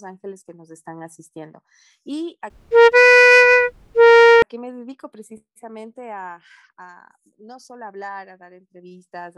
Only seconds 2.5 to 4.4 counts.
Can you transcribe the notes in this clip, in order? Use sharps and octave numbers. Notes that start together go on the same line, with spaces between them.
A#4
B4
A#4